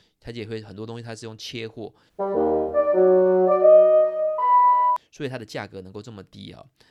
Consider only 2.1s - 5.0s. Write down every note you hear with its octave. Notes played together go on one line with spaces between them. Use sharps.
G3
D#2
D5
F#3
D5
D#5
B5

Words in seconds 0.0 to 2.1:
他也会很多东西他是用切货，